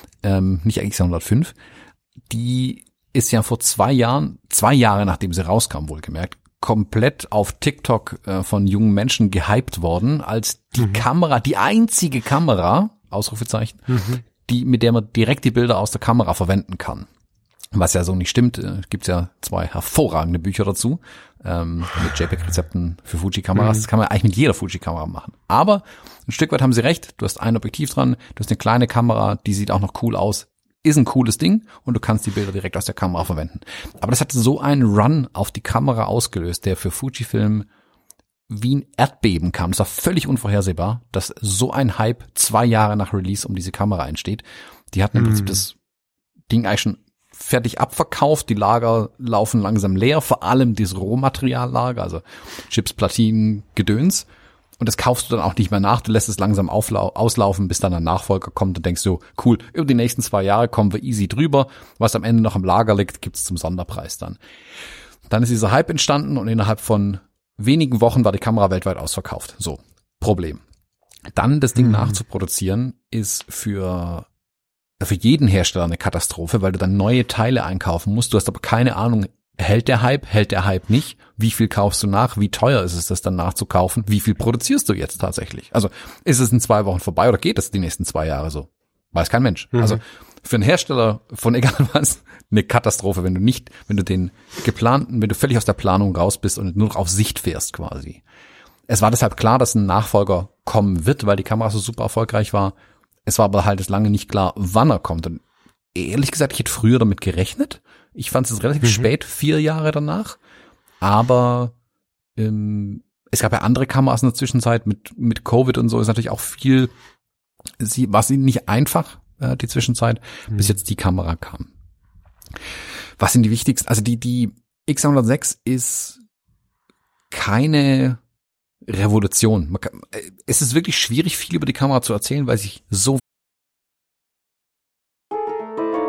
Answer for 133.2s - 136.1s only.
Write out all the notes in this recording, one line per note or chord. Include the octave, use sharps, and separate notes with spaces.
G#4 A4 D5
A4 A#4
A3
E4 C5 D5 D#5
D#4 C#5 F5